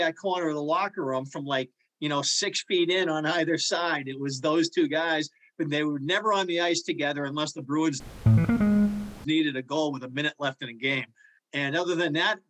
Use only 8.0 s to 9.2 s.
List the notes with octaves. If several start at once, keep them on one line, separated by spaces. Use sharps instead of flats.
A2
E3
A#3
G#3